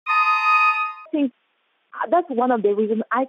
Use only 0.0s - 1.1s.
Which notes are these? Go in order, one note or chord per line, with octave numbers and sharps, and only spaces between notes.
A5 A#5 C6 D#6